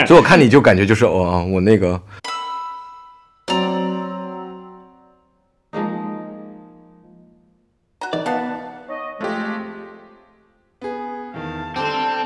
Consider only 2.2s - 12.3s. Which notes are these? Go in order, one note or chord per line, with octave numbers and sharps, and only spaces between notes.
B5 E6
F#3 C4 D5 A#5
F3 G#3 A#3 D#4
F#4 A#5
D#3 D5
B3 F5 F#5 A5
C#5 D#5
F2 G#3 A3 F4 G4
B3 G#4
E2 D#3 F5 A5
D3 G3 C4 A4 C5 A5 D6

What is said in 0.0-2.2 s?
所以我看你就感觉就是哦，我那个